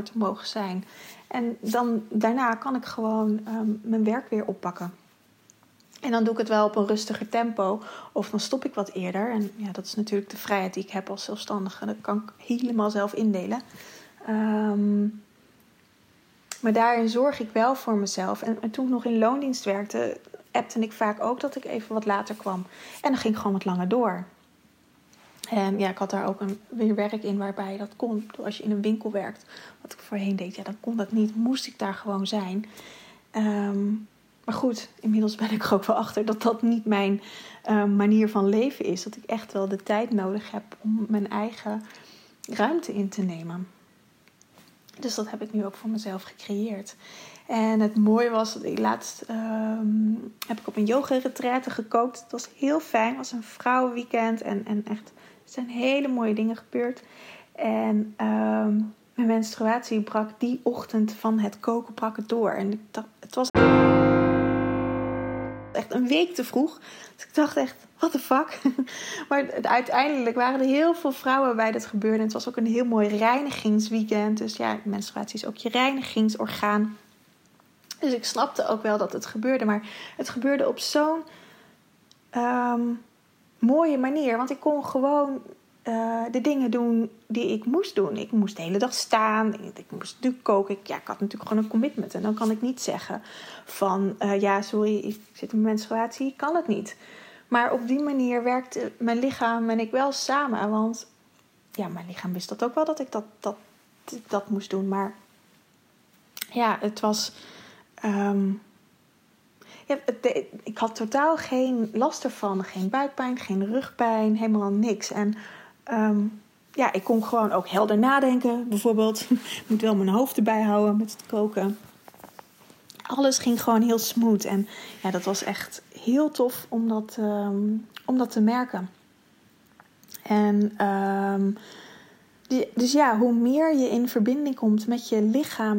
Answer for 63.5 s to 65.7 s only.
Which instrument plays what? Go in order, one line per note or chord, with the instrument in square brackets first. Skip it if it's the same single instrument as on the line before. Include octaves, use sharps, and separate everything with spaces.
[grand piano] G#1 F3 C4 A#4 F6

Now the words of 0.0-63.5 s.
er te mogen zijn. En dan, daarna kan ik gewoon um, mijn werk weer oppakken. En dan doe ik het wel op een rustiger tempo. Of dan stop ik wat eerder. En ja, dat is natuurlijk de vrijheid die ik heb als zelfstandige. Dat kan ik helemaal zelf indelen. Um, maar daarin zorg ik wel voor mezelf. En, en, toen ik nog in loondienst werkte, appte ik vaak ook dat ik even wat later kwam. En dan ging ik gewoon wat langer door. En ja, ik had daar ook een, weer werk in waarbij dat kon. Als je in een winkel werkt, wat ik voorheen deed, ja, dan kon dat niet. Moest ik daar gewoon zijn. Um, maar goed, inmiddels ben ik er ook wel achter dat dat niet mijn uh, manier van leven is. Dat ik echt wel de tijd nodig heb om mijn eigen ruimte in te nemen. Dus dat heb ik nu ook voor mezelf gecreëerd. En het mooie was, dat laatst ehm, heb ik op een yoga retraite gekookt. Het was heel fijn. Het was een vrouwenweekend en, en echt, er zijn hele mooie dingen gebeurd. En ehm, mijn menstruatie brak die ochtend van het koken brak door. En het was